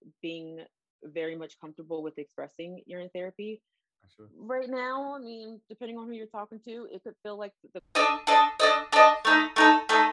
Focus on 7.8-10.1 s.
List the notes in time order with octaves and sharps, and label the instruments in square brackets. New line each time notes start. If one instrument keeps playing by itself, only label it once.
[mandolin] D4 A4 D#5
D4 A4 D#5
D4 A4 D#5
D4 A4 D#5
A3 D#4 A4
A3 D#4 A4
A3 D#4 A4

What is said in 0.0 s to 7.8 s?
being very much comfortable with expressing you're in therapy Sure. Right now, I mean, depending on who you're talking to, it could feel like the